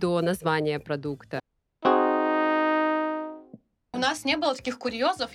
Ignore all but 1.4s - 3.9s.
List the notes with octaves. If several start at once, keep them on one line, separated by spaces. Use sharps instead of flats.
C4 D#4 F#4 G#4